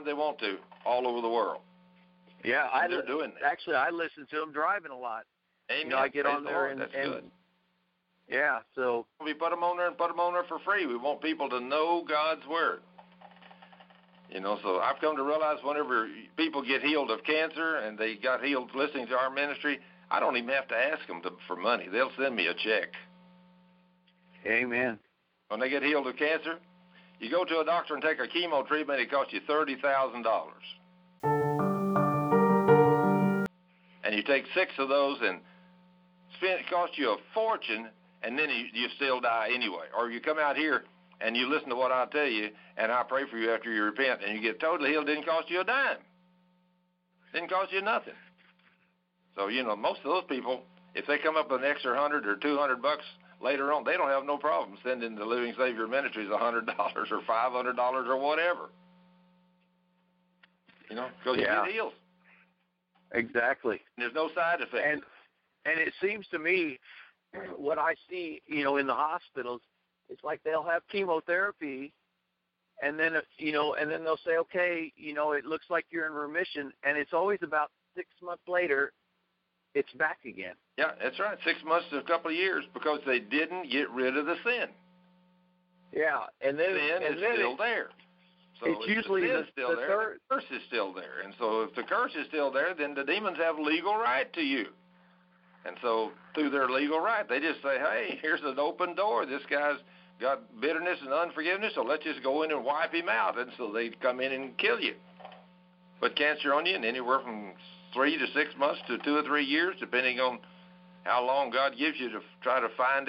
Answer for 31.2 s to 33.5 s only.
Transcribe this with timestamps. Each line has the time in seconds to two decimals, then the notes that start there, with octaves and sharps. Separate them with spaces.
31.23 D3 A4 A5
31.41 D3
31.59 G3 D5 D6
31.78 G3
31.95 D3 D5 D6
32.14 D3
32.31 G3 A#4 A#5
32.49 G3
32.68 D3 A#4 A#5
32.85 D3
33.03 G3
33.22 G3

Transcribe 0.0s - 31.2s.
they want to, all over the world. Yeah, I They're doing that. Actually, I listen to them driving a lot. Amen. You know, I get Praise on there Lord. and, That's and good. yeah. So We put them on there and put them on there for free. We want people to know God's word. You know, so I've come to realize whenever people get healed of cancer and they got healed listening to our ministry, I don't even have to ask them to, for money. They'll send me a check. Amen. when they get healed of cancer, you go to a doctor and take a chemo treatment, it costs you thirty thousand dollars.